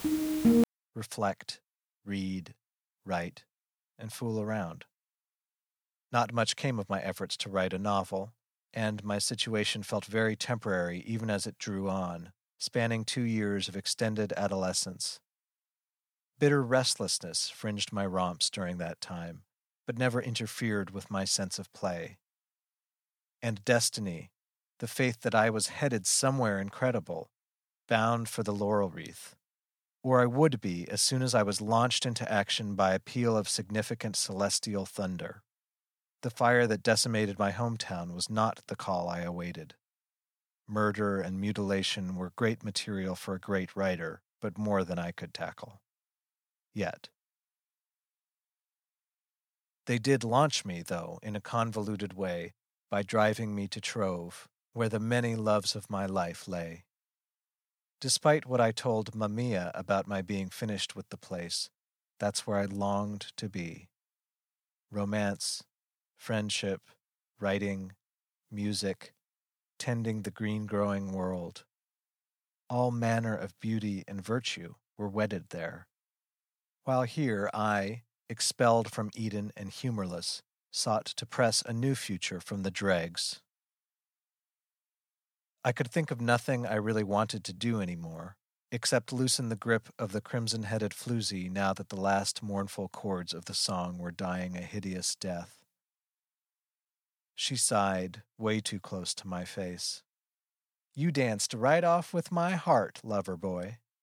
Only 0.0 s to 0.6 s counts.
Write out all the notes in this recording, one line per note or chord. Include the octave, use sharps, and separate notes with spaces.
D#4
A#3